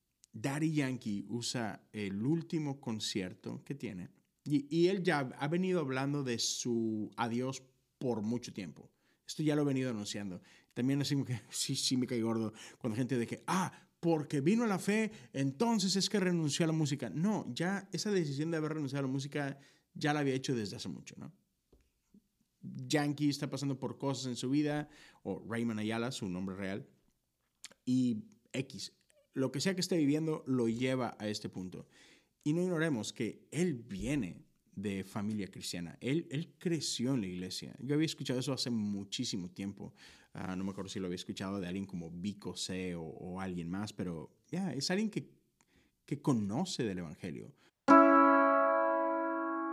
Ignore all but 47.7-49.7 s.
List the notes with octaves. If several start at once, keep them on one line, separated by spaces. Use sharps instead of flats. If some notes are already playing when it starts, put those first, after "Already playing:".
C#4 E4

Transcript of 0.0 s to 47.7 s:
Daddy Yankee usa el último concierto que tiene y, y, él ya ha venido hablando de su adiós por mucho tiempo. Esto ya lo he venido anunciando. También así que sí, sí me cae gordo cuando gente dice, ah, porque vino a la fe, entonces es que renunció a la música. No, ya esa decisión de haber renunciado a la música ya la había hecho desde hace mucho, ¿no? Yankee está pasando por cosas en su vida, o Raymond Ayala, su nombre real, y X, lo que sea que esté viviendo lo lleva a este punto. Y no ignoremos que él viene de familia cristiana. Él, él creció en la iglesia. Yo había escuchado eso hace muchísimo tiempo. Ah, no me acuerdo si lo había escuchado de alguien como Vico C o, alguien más, pero ya, es alguien que, que conoce del Evangelio.